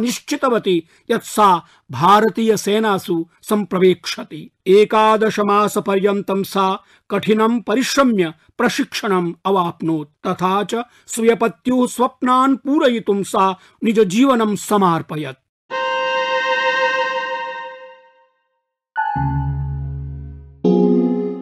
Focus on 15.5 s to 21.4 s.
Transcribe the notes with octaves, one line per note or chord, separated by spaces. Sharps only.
C5 A#5
G#5 A5 F#6
D2 C#3
F#3 B3 C4 F4 G#4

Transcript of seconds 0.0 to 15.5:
निश्चितवती यत् सा भारतीय सेनासु सम्प्रवेक्षति एकादश मास पर्यन्तं सा कठिनं परिश्रम्य प्रशिक्षणम् अवाप्नोत्। तथा च स्वीयपत्युः स्वप्नान् पूरयितुं सा निज जीवनं समार्पयत्।